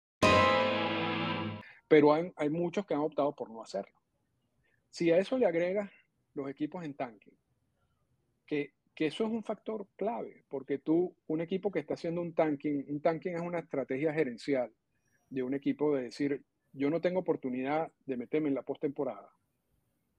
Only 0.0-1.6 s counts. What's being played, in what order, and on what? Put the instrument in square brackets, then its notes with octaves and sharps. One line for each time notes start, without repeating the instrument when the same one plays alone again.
[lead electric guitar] E2 E3 [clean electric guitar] G#2 A3 C4 [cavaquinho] C5 B5 [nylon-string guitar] D#5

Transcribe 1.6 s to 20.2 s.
Pero hay, hay muchos que han optado por no hacerlo. Si a eso le agregas los equipos en tanque, que que eso es un factor clave, porque tú, un equipo que está haciendo un tanking, un tanking es una estrategia gerencial de un equipo de decir, yo no tengo oportunidad de meterme en la postemporada.